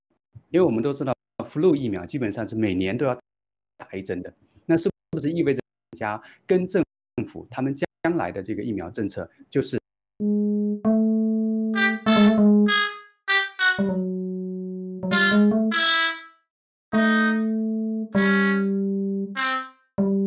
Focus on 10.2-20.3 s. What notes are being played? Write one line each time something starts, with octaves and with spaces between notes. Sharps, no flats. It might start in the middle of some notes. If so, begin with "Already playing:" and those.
Already playing: G#3
A3
G4
A3 A4
G#3
A3
G#3
G#4
G4
F#4
G3
F#3
F#3
G3 F4
G#3
A3
E4
A3 D#4
G3 C#4
C4
G3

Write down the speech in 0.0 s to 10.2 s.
因为我们都知道，flu 疫苗基本上是每年都要 打一针的。那是不是意味着家跟政府他们将来的这个疫苗政策就是